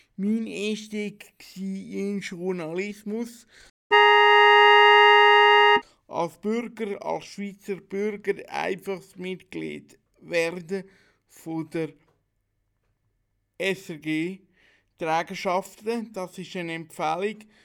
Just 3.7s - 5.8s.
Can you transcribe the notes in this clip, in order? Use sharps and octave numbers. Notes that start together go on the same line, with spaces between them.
G#4 A#5